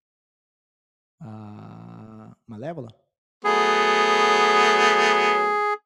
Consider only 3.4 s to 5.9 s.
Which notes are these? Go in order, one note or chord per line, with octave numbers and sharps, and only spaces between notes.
F#3 A3 B3 G#4